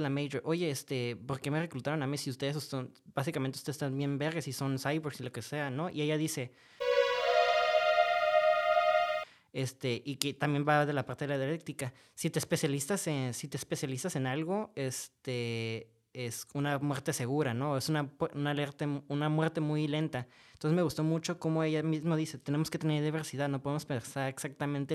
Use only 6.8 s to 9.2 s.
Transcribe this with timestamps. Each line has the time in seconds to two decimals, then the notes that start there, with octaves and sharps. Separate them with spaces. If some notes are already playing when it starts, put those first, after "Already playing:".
Already playing: B4 C#5
7.13 D#5 F5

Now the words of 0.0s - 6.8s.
la Major, oye, este, ¿por qué me reclutaron a mí si ustedes son, básicamente ustedes están bien vergas y son cyborgs y lo que sea, ¿no? Y ella dice,